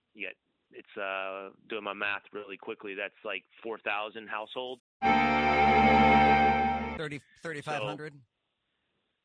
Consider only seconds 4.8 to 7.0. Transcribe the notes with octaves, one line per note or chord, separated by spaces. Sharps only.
D2 A#3 A4 G5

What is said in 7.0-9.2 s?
30 3500